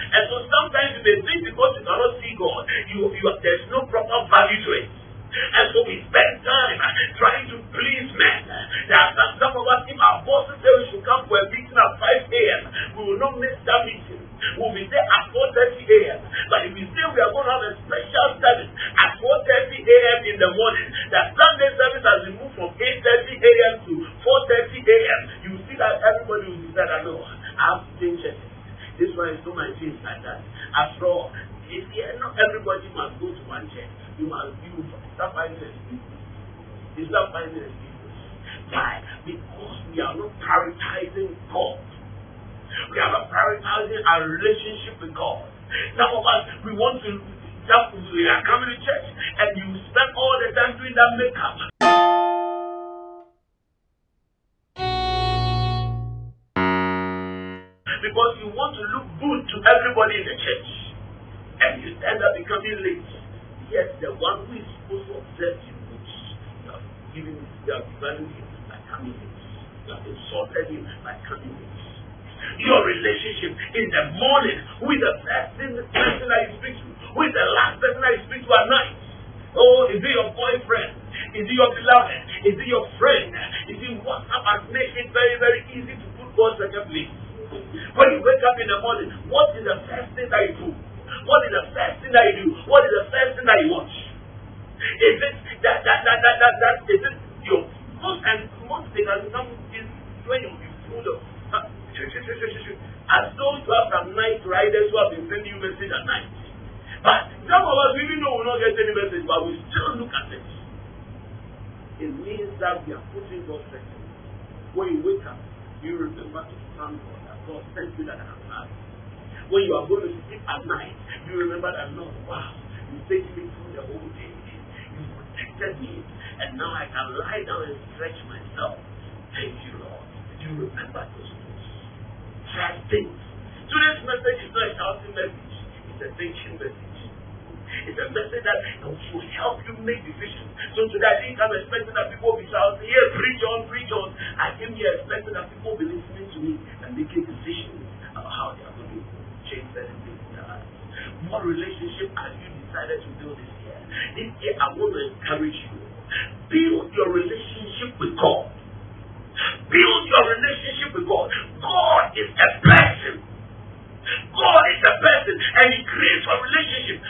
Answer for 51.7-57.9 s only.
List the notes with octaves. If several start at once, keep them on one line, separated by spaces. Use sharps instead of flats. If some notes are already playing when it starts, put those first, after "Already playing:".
F4 G#4 D#5 A5
A#1 F#4
F#2